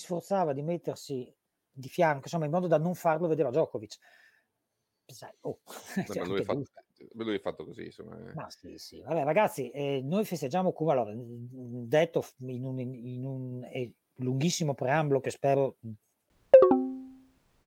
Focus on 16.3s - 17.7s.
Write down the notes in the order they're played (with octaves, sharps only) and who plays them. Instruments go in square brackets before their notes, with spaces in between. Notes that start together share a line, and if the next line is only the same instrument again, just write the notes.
[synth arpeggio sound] C5
F#4
C4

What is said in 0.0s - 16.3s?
sforzava di mettersi di fianco, insomma, in modo da non farlo vedere a Djokovic. Sai, oh, cioè, lui, è fatto, lui, è fatto, così, insomma. Eh. Ma sì, sì. Vabbè, ragazzi, eh, noi festeggiamo come allora, detto in un, in un eh, lunghissimo preambolo che spero